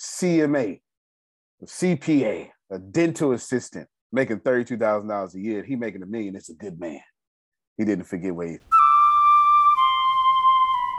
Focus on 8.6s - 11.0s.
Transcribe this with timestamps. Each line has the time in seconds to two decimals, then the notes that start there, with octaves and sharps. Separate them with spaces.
8.72 E6
8.79 D6
9.76 C6
10.74 B5